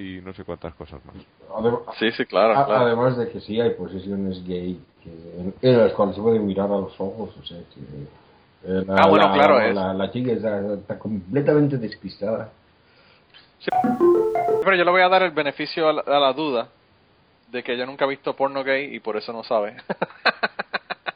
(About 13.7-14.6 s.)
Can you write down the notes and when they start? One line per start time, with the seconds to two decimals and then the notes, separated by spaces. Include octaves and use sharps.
13.72 F#5
13.84 B3
14.00 F4
14.15 A4
14.35 F5
14.48 A4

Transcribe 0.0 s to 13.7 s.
y no sé cuántas cosas más. Adem sí, sí, claro, a, claro, Además de que sí hay posiciones gay que, en, en, las cuales se puede mirar a los ojos, o sea que... Eh, la, ah, bueno, la, claro, la, es. La, la chica está, está, completamente despistada. Sí,